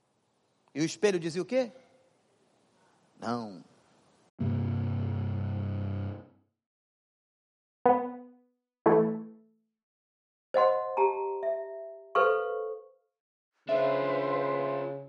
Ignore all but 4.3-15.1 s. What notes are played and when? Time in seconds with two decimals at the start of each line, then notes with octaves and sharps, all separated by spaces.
4.40 G2 C3 A#3
7.86 B3
8.86 E3 A3
10.54 C5 D#5 F#5 C6
10.97 G4 A5 A#5
11.43 E5
12.15 A4 B4 C5 F5 C#6
13.69 C#3 D4 F4 B4 C5 E5 C6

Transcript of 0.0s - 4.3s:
E o espelho dizia o quê? Não.